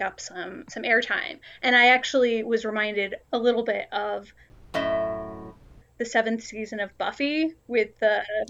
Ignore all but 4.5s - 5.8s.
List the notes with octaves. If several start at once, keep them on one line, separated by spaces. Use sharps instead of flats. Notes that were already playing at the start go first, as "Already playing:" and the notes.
F#2 A2 D#5 E5